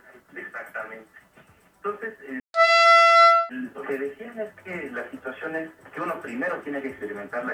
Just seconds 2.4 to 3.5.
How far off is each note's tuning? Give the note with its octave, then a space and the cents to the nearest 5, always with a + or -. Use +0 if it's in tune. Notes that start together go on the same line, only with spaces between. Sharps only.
E5 +35